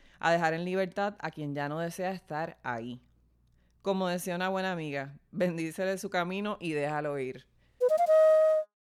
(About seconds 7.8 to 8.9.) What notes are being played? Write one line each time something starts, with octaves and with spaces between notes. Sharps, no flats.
B4
D#5
F5
D#5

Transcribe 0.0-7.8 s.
a dejar en libertad a quien ya no desea estar ahí. Como decía una buena amiga, bendícele su camino y déjalo ir.